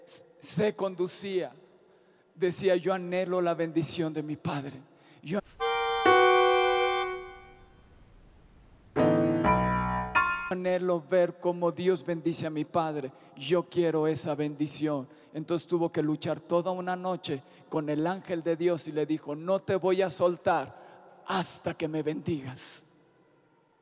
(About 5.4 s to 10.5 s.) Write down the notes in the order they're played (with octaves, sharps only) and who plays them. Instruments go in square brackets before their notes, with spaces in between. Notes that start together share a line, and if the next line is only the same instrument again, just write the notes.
[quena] A#4 [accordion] G5 C6 D6
[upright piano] F#4 [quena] B4
[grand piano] A2 D3 E3 B3 D#4
B1 B5 D7
C6 C#6 F6 A6 D#7